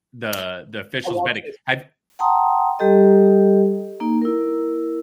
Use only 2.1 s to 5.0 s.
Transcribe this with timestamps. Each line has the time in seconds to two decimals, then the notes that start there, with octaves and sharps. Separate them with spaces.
2.19 F#5 G5 A5 A#5 C6 D#6
2.79 G3 G4 A4 D#5
4.00 A#3 D#4
4.22 E4 A#4